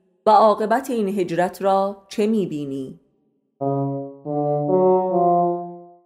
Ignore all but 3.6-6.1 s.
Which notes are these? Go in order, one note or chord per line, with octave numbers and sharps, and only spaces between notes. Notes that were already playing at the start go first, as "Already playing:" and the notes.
Already playing: C#3
D3
F#3
F3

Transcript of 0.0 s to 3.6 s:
و عاقبت این هجرت را چه می‌بینی؟